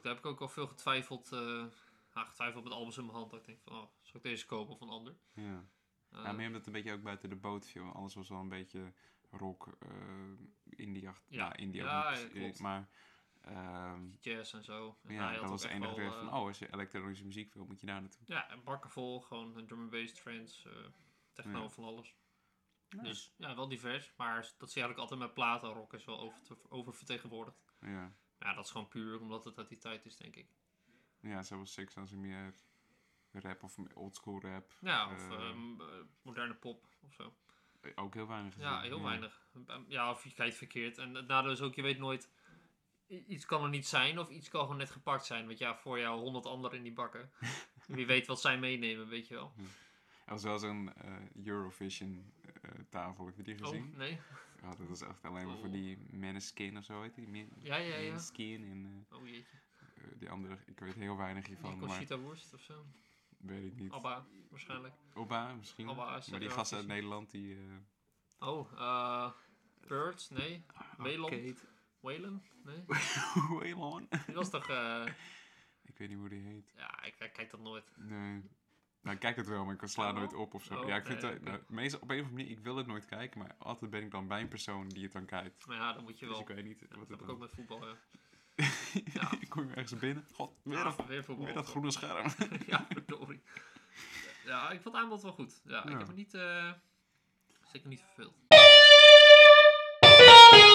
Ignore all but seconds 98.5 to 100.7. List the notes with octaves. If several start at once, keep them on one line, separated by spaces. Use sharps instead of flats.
D#5
D5
D5
B4
A#4
G#4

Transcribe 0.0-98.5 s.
Daar heb ik ook al veel getwijfeld. Getwijfeld met albums in mijn hand. Dat ik denk van, oh, zal ik deze kopen of een ander? Ja. Eh, ja, meer omdat het een beetje ook buiten de boot viel. Alles was wel een beetje rock, eh indie. Ja. Indie Ja, klopt. Maar ehm, jazz en zo. En ja, dat was het echt enige weer van, eh, oh, als je elektronische muziek wil, moet je daar naartoe. Ja, en bakken vol. Gewoon drum and bass, eh, techno Ja. van alles. Dus ja, wel divers. Maar dat zie je eigenlijk altijd met platen. Rock is wel over, oververtegenwoordigd. Ja, ja, dat is gewoon puur omdat het uit die tijd is, denk ik. Ja zo was Six als je meer rap of oldschool rap. Ja, of eh, ehm, eh, moderne pop of zo. ook heel weinig gezien. Ja, heel weinig. Ja, of je kijkt verkeerd. En het nadeel is ook, je weet nooit... Iets kan er niet zijn of iets kan gewoon net gepakt zijn. Want ja, voor jou honderd anderen in die bakken. Wie weet wat zij meenemen, weet je wel. Er was wel zo'n eh, Eurovision eh, tafel, heb je die gezien? Oh, nee? Ja, dat was echt alleen maar voor Oh. die Maneskin of zo heet die. Men- Ja, ja, ja. Maneskin en Oh jeetje. Eh, die andere, ik weet heel weinig hiervan, Die maar Conchita Wurst of zo. weet ik niet. Abba, waarschijnlijk. Oba misschien. Abba is maar die gasten uit Nederland, die... eh Oh, eh... Birds? Nee. Waylon? Arcade. Waylon? Nee. Waylon. Die was toch... eh, Ik weet niet hoe die heet. Ja, ik, ik kijk dat nooit. Nee. Nou, ik kijk het wel, maar ik sla Oh. nooit op of zo. Oh, ja, ik vind nee, het, nou, meestal op een of andere manier, ik wil het nooit kijken, maar altijd ben ik dan bij een persoon die het dan kijkt. Maar ja, dan moet je Dus wel... ik weet niet Ja, wat dat het heb ik ook met voetbal, ja. ik kom ergens binnen. God, weer, Ja, dat, weer dat groene scherm. ja, verdorie. Ja, ik vond het aanbod wel goed. Ja, ik Ja. heb me niet... eh, zeker niet verveeld.